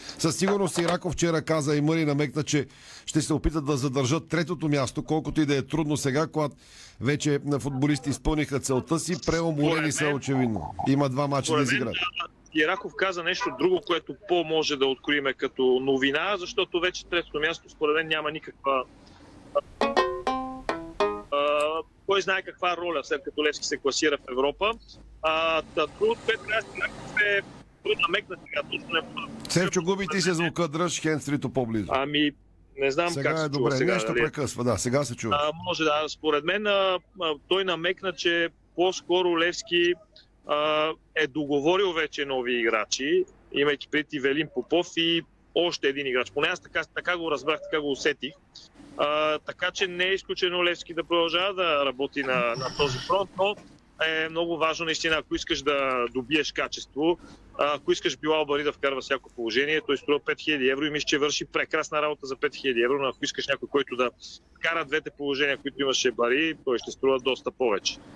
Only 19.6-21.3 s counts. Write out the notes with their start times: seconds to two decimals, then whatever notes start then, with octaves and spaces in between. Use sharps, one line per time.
19.81 A#3 C#4
19.97 F#4 C5
20.27 C4
20.69 E3
21.00 G#3 D#4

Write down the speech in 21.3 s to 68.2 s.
кой знае каква роля, след като Левски се класира в Европа. А, другото, което трябва да е намекна сега, точно не Севчо, губи ти се звука, дръж хендстрито по-близо. Ами, не знам Сега как е се добре, чува сега. нещо дали е. прекъсва, да, сега се чува. А, може да, според мен а, а, той намекна, че по-скоро Левски а, е договорил вече нови играчи, имайки преди Велин Попов и още един играч. Поне аз така, така го разбрах, така го усетих. А, така че не е изключено Левски да продължава да работи на, на този фронт, но е много важно наистина, ако искаш да добиеш качество, ако искаш Билал Бари да вкарва всяко положение, той струва 5000 евро и мисля, че върши прекрасна работа за 5000 евро, но ако искаш някой, който да вкара двете положения, които имаше Бари, той ще струва доста повече.